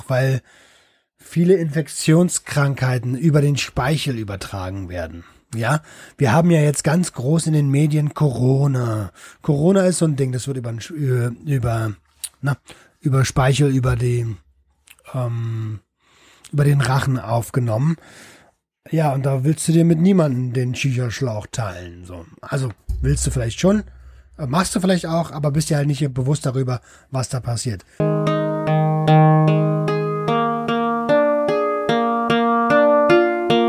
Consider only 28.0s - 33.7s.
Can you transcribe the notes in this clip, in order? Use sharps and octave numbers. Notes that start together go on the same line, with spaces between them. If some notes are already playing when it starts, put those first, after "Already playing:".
Already playing: D#3 G#3
D#4
D#3
D#3
G#3
G#4
A#3
A#3
D4
G#4
A#3
A#3
D4
F4
A#3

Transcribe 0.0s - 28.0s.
weil viele Infektionskrankheiten über den Speichel übertragen werden. Ja, wir haben ja jetzt ganz groß in den Medien Corona. Corona ist so ein Ding, das wird über, über, na, über Speichel, über die, ähm, über den Rachen aufgenommen. Ja, und da willst du dir mit niemandem den Shisha-Schlauch teilen. So. Also willst du vielleicht schon, äh, machst du vielleicht auch, aber bist dir halt nicht bewusst darüber, was da passiert.